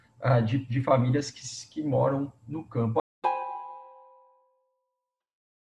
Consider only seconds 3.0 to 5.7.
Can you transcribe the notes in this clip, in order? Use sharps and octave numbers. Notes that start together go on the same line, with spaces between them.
C5 G5 G#5 B5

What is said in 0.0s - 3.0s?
uh, de, de, famílias que, que moram no campo.